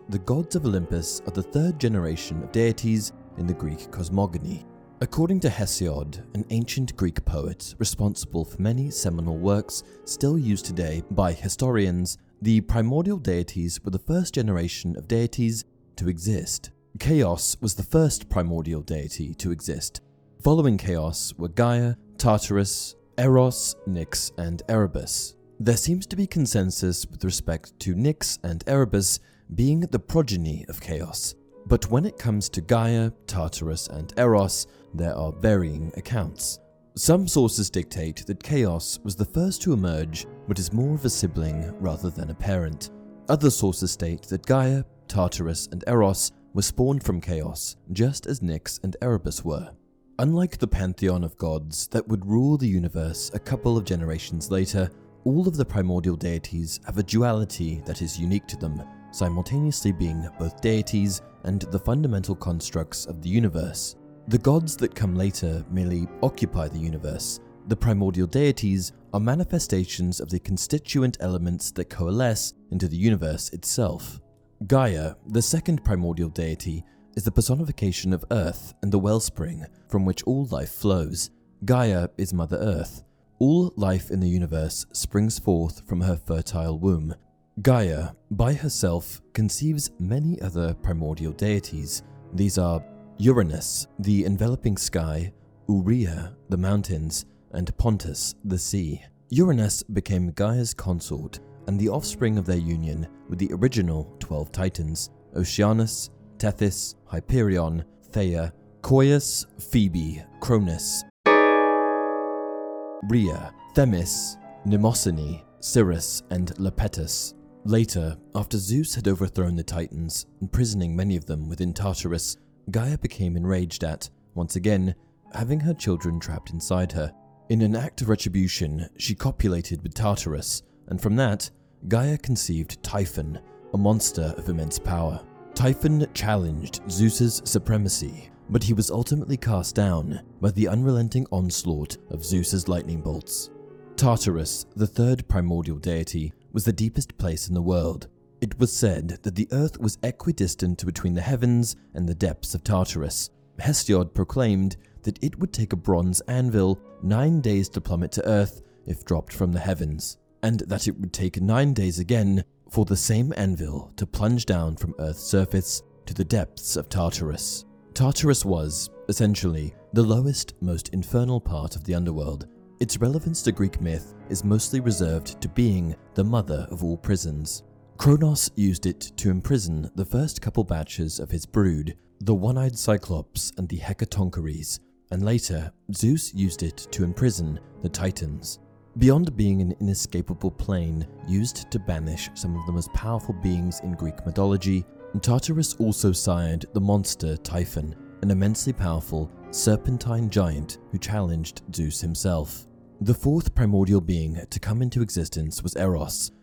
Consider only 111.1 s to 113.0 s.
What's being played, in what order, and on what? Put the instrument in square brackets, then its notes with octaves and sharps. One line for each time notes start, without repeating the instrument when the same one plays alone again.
[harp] D#4 G#4 B4 C#5 D5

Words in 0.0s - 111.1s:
the gods of Olympus are the third generation of deities in the Greek cosmogony. According to Hesiod, an ancient Greek poet responsible for many seminal works still used today by historians, the primordial deities were the first generation of deities to exist. Chaos was the first primordial deity to exist. Following Chaos were Gaia, Tartarus, Eros, Nyx, and Erebus. There seems to be consensus with respect to Nyx and Erebus being the progeny of Chaos, but when it comes to Gaia, Tartarus, and Eros, there are varying accounts. Some sources dictate that Chaos was the first to emerge, but is more of a sibling rather than a parent. Other sources state that Gaia, Tartarus, and Eros were spawned from Chaos, just as Nyx and Erebus were. Unlike the pantheon of gods that would rule the universe a couple of generations later, all of the primordial deities have a duality that is unique to them, simultaneously being both deities and the fundamental constructs of the universe. The gods that come later merely occupy the universe. The primordial deities are manifestations of the constituent elements that coalesce into the universe itself. Gaia, the second primordial deity, is the personification of Earth and the wellspring from which all life flows. Gaia is Mother Earth. All life in the universe springs forth from her fertile womb. Gaia, by herself, conceives many other primordial deities. These are Uranus, the enveloping sky, Ourea, the mountains, and Pontus, the sea. Uranus became Gaia's consort and the offspring of their union with the original 12 Titans Oceanus, Tethys, Hyperion, Theia, Coeus, Phoebe, Cronus,